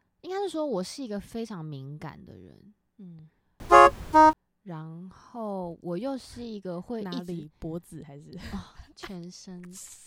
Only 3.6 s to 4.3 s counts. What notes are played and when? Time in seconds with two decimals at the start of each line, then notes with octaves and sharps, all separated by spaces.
3.71 F4 G#4 C#5
4.14 D#4